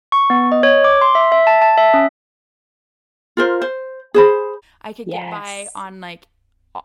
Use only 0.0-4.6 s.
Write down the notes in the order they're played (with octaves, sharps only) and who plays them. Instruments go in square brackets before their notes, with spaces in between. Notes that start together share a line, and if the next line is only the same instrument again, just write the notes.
[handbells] C#6
B3
D#5
C#5
D6
C6
E5
E5
A5
A5
E5
C#4
[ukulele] F4 A#4 C5
C5
G#4 C5 B5